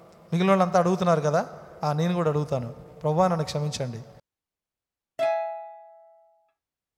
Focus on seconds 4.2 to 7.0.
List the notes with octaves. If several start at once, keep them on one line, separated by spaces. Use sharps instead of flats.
E5 F5 G#5